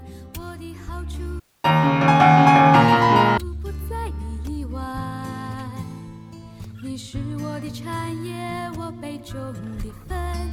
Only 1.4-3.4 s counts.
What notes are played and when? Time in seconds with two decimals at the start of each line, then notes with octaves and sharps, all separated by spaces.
1.64 D#2 A#5
1.83 C#3
2.01 D#2
2.08 G#5
2.20 D#2 F#5
2.37 C#3
2.47 G#5
2.56 D#2
2.74 A#2 A#5
2.88 A#2 A#5
3.02 B5
3.10 G#3
3.16 A#5